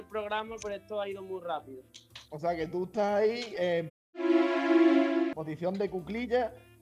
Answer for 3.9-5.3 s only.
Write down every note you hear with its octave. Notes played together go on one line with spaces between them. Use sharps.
C#4 E4 F4